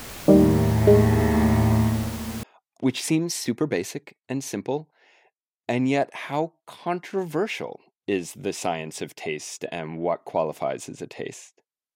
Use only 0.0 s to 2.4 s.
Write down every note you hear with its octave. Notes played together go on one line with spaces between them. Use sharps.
D#2 A2 D#3 G3
G#3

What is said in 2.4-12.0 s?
which seems super basic and simple. And yet, how controversial is the science of taste and what qualifies as a taste?